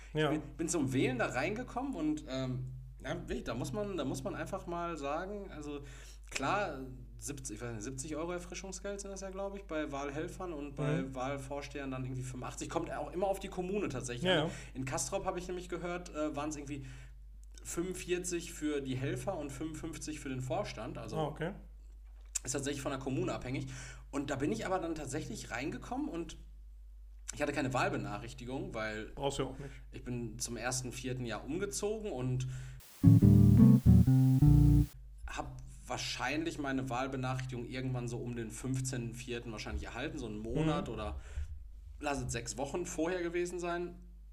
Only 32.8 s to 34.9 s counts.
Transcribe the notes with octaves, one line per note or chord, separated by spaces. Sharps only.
A2 D#3 F3 C#4
D2 A2 G3 D4
C3 G3 A3 B3
E2 A#2 F#3
C3
A#1 D3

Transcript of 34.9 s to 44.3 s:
habe wahrscheinlich meine Wahlbenachrichtigung irgendwann so um den 15.04. wahrscheinlich erhalten, so einen Monat oder lass es sechs Wochen vorher gewesen sein,